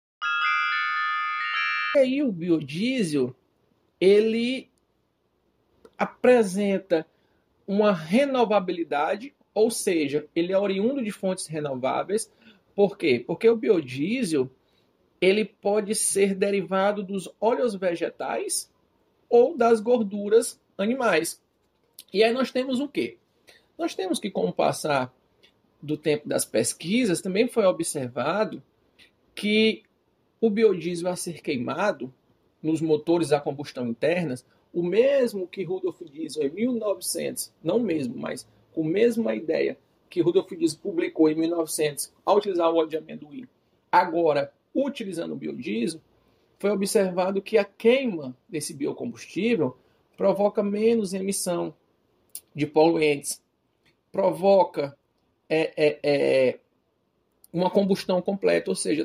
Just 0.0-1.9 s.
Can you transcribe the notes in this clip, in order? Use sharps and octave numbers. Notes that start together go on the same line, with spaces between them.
D#6 F6 G#6 E7
D#6 F#6 C7 D7
A6 C#7
A6
A#6 F7
E6 G#6 D7 E7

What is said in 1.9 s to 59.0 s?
aí o biodiesel, ele apresenta uma renovabilidade, ou seja, ele é oriundo de fontes renováveis. Por quê? Porque o biodiesel, ele pode ser derivado dos óleos vegetais ou das gorduras animais. E aí nós temos o quê? Nós temos que, com o passar do tempo das pesquisas, também foi observado que o biodiesel a ser queimado nos motores a combustão internas, o mesmo que Rudolf Diesel em 1900, não mesmo, mas com a mesma ideia que Rudolf Diesel publicou em 1900 ao utilizar o óleo de amendoim, agora utilizando o biodiesel, foi observado que a queima desse biocombustível provoca menos emissão de poluentes, provoca é, é, é, uma combustão completa, ou seja,